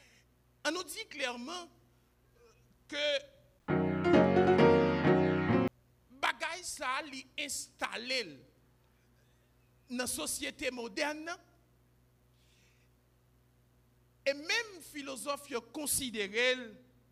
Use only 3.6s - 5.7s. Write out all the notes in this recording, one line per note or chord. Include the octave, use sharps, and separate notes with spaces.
F#2 D#3 F#3
F4
F#2 C#3 F#3 A#3 C#4 D#4
F#4
F#4
F2 D#3 F#3 A#3 C#4 A#4
F#2 D#3 F#3
A#2 F#3 C4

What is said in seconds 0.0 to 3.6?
On nous dit clairement que